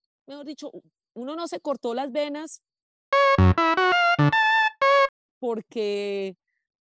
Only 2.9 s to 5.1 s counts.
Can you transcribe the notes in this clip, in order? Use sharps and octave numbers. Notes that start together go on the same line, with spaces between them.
C#5
F#2
E4
F#4
F5
D3
A5
C#5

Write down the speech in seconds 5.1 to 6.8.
porque,